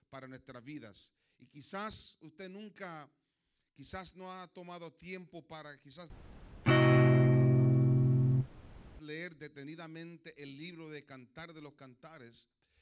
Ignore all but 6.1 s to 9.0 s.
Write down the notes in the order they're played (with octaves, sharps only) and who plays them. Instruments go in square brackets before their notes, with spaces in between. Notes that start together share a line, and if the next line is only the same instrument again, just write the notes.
[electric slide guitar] A2 C3 E4 F#4 D#5